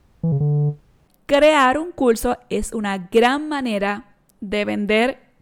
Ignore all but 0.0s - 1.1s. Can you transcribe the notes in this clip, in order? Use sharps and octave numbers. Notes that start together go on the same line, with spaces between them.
E3
C#3
D3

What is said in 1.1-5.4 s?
crear un curso es una gran manera de vender